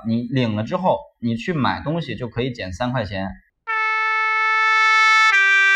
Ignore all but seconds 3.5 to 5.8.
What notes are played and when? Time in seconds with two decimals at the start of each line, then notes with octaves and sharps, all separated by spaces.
3.69 A4
5.33 G4